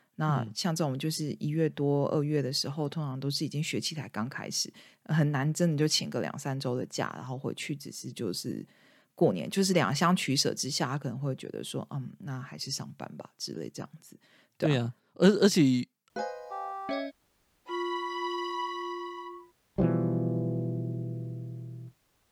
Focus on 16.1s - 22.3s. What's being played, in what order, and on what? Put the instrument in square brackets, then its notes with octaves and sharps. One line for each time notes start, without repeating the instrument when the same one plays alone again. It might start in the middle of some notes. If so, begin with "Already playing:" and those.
[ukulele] B4 C5 D#5 [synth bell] F5 G#5
[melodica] G4
[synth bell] C#4 C#5 D#5 [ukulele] E5
[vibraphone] F4 [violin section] B5 [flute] C#6
[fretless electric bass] B2 E3 F3 G3